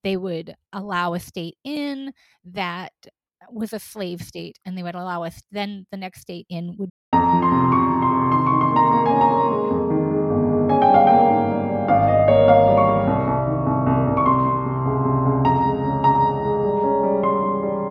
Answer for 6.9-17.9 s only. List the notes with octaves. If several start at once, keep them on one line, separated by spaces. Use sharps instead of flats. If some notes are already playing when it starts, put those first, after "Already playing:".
F2 A#5
F3
C6
C3
C3 C#6
C3
C6
C3
D#3 C6
D#3 C#6
C6
A#3 A#5
A#3
G#5
C#4
A#5
A#3
G#3
F2
D#3
G#3
G1
G#3
C#4 G#5
G5
G3 F5
A#3 G5
G#2
G3
G3
G#1 F5
G#1 D#5
A#3 C#5
A#3 F5
G3
C#6
G3
C2
C2
D#3
C2
C2
C2
C#6
C3 C6
C3
C3
C#2
C3
C#2
F2 A#5
G#3
C#3
C#3 A#5
G#3
G#3
G3
C#4
G3
G3 C6
G3
G3